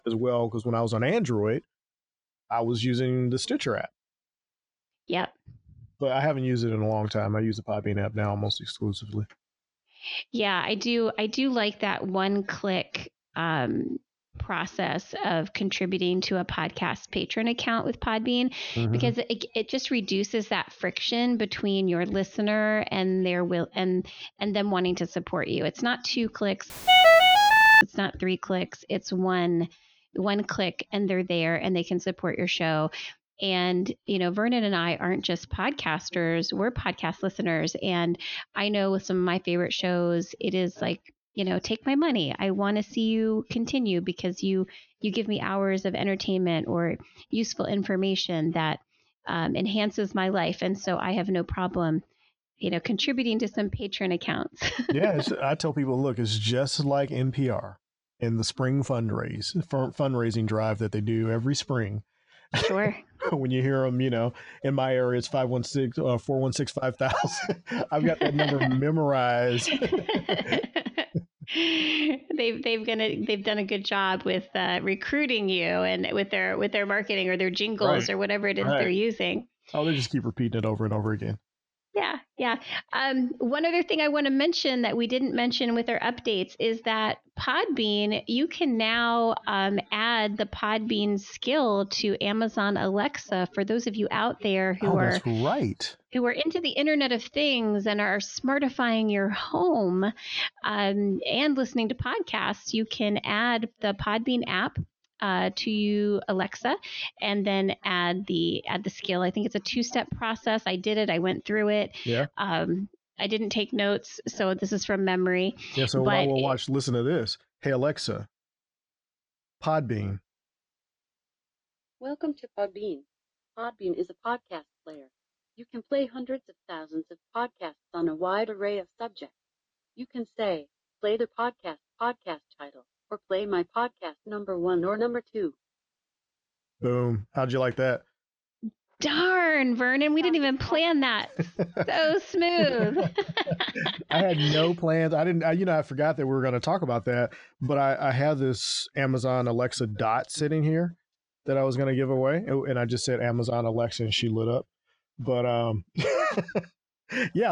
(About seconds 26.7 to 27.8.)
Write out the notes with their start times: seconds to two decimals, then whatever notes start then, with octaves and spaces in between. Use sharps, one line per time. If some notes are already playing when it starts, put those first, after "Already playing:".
26.89 F#5
27.05 E5
27.20 F#5
27.35 G#5
27.51 A5